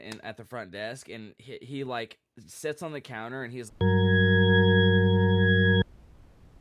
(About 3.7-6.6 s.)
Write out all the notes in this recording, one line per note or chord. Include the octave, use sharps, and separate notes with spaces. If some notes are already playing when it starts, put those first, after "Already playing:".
G2 F#3 A#4 G#6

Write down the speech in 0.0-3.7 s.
and at the front desk, and he, he like sits on the counter and he's